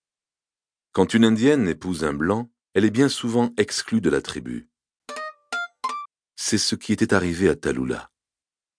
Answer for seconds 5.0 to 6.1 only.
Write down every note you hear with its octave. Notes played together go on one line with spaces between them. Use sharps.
D5
D#5
F5
C6
D6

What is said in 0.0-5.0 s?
Quand une indienne épouse un blanc, elle est bien souvent exclue de la tribu.